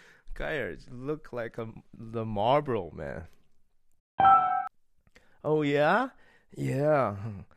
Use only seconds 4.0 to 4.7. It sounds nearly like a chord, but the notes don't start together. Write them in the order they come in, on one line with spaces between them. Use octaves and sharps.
G5 E6 F#5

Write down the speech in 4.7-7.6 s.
Oh yeah, yeah。